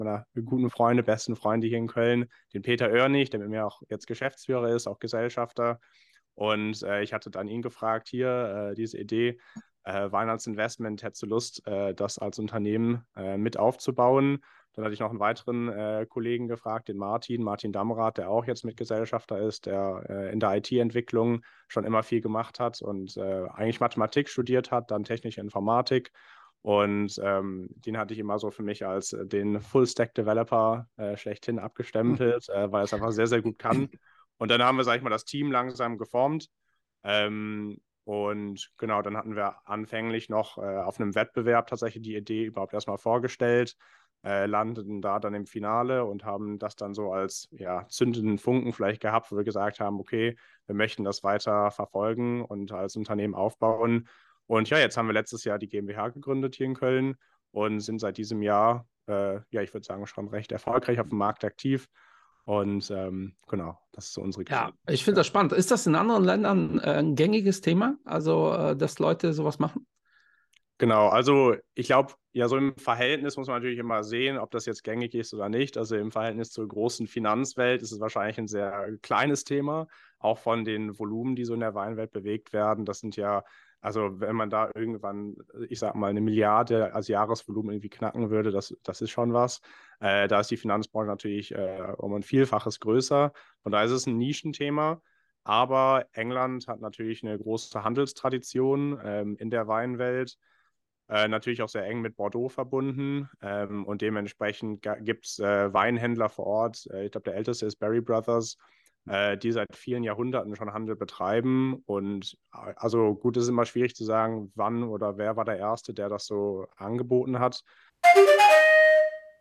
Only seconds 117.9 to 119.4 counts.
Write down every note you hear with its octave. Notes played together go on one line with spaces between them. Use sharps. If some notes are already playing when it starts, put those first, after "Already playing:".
F5
G4
D5
G#5
D#5